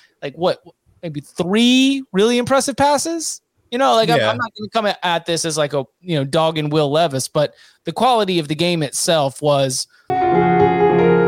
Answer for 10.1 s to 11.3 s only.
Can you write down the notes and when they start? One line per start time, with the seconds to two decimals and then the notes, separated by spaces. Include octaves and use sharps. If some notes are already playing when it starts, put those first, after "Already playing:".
Already playing: C#3 F#4
10.22 F4
10.32 F3 G#4
10.41 F#4
10.60 C#3 G#4
10.80 G#4
10.90 F3
10.99 A#4